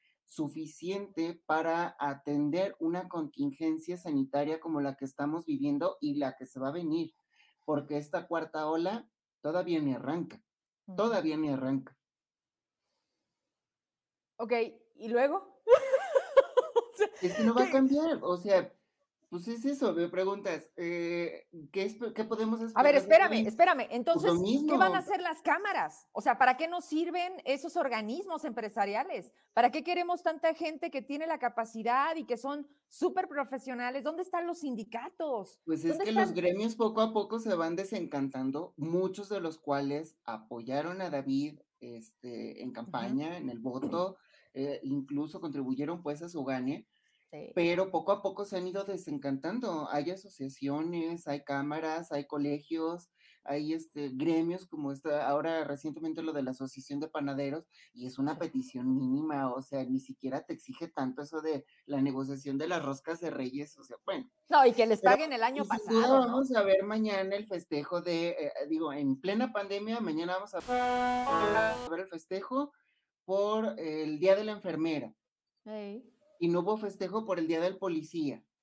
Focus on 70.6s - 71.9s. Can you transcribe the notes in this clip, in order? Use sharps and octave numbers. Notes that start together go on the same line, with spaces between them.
B3
A2 E3 C#4
G#3
A3
B3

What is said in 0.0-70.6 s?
suficiente para atender una contingencia sanitaria como la que estamos viviendo y la que se va a venir, porque esta cuarta ola todavía ni arranca, todavía ni arranca. Ok, ¿y luego? es que no va a cambiar, o sea, pues es eso, me preguntas, eh, ¿qué, podemos esperar? A ver, espérame, espérame. Pues Entonces, ¿qué van a hacer las cámaras? O sea, ¿para qué nos sirven esos organismos empresariales? ¿Para qué queremos tanta gente que tiene la capacidad y que son súper profesionales? ¿Dónde están los sindicatos? Pues es que los gremios poco a poco se van desencantando, muchos de los cuales apoyaron a David este, en campaña, en el voto, eh, incluso contribuyeron pues a su gane pero poco a poco se han ido desencantando. Hay asociaciones, hay cámaras, hay colegios, hay este, gremios como está ahora recientemente lo de la Asociación de Panaderos, y es una petición mínima, o sea, ni siquiera te exige tanto eso de la negociación de las roscas de reyes, o sea, bueno. No, y que les paguen el año pasado. Vamos a ver mañana el festejo de, eh, digo, en plena pandemia, mañana vamos a